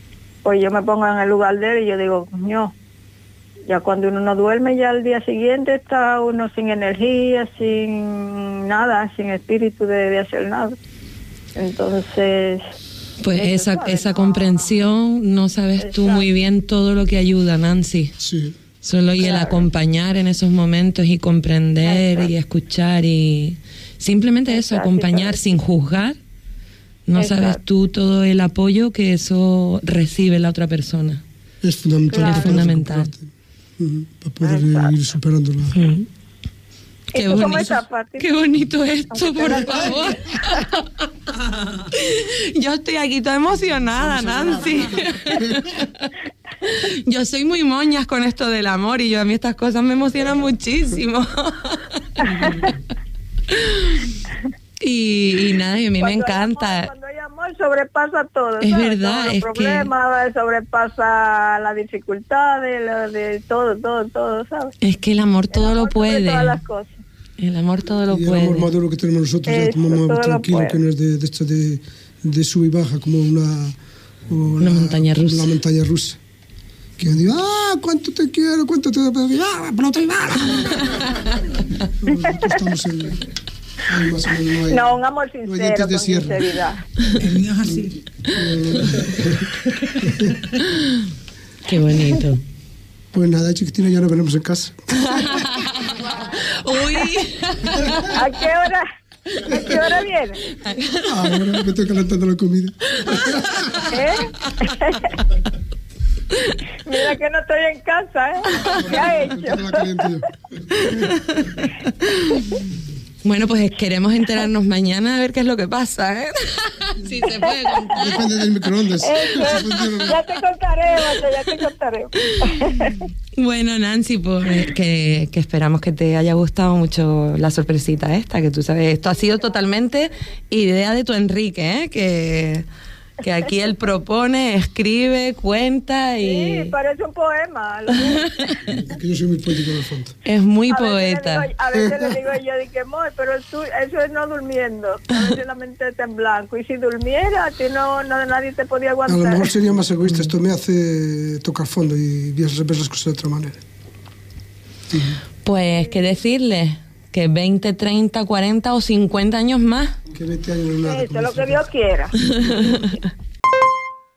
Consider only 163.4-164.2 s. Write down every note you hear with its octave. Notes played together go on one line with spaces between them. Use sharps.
C6
C5
C6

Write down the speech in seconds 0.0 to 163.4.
pues yo me pongo en el lugar de él y yo digo, coño, ya cuando uno no duerme, ya al día siguiente está uno sin energía, sin nada, sin espíritu de, de hacer nada. Entonces, Pues esa, esa comprensión, no sabes tú muy bien todo lo que ayuda, Nancy. Sí. Solo y el acompañar en esos momentos y comprender y escuchar y simplemente eso, Exacto, acompañar sin juzgar. No sabes Exacto. tú todo el apoyo que eso recibe la otra persona. Es fundamental. Es para fundamental. Para poder eh, ir superándola. Mm. ¿y Qué bonito. Qué bonito esto, por favor. Yo estoy aquí toda emocionada, Nancy. Yo soy muy moñas con esto del amor y yo a mí estas cosas me emocionan muchísimo. Y, y nada, y a mí me Cuando hay encanta. amor- cuando hay amor sobrepasa todo. Es ¿sabes? verdad, Todos los es que- problemas, sobrepasa las dificultades, lo de todo, todo, todo, ¿sabes? Es que el amor todo lo Sobre puede. todas las cosas. El amor todo lo y el amor puede. maduro que tenemos nosotros, ya Eso, tomamos todo lo tranquilo, puede. que no es de, de esto de, de sub y baja, como una, Una la- montaña rusa. Una montaña rusa. Que yo digo, ah, cuánto te quiero, cuánto te ¡Ah, pero no te No, nosotros estamos en. Más o menos, no hay- No, un amor sincero, de con sierra. sinceridad. El mío es así. Qué bonito. Pues nada, chiquitina, ya nos veremos en casa. Uy. ¿A qué hora? ¿A qué hora viene? Ahora me estoy calentando la comida. ¿Eh? Mira que no estoy en casa, ¿eh? ¿Qué ha hecho? Bueno, pues queremos enterarnos mañana a ver qué es lo que pasa, ¿eh? si se puede contar. Depende del microondas. Eso, ya te contaré, Marta, ya te contaré. Bueno, Nancy, pues que, que esperamos que te haya gustado mucho la sorpresita esta, que tú sabes, esto ha sido totalmente idea de tu Enrique, ¿eh? que, que aquí él propone, escribe, cuenta Sí, y parece un poema. Es que yo soy muy poético en el fondo. es muy A veces le poeta. digo- a veces le digo yo, de que "Moy, pero tú, eso es no durmiendo. A veces la mente está en blanco. Y si durmiera, a ti no, no nadie te podía A lo aguantar. mejor sería más egoísta. Esto me hace tocar fondo y ver ver las cosas de otra manera. Pues, ¿qué decirle? Que 20, 30, 40 o 50 años más. Que 20 años no es nada. Eso es lo que Dios quiera.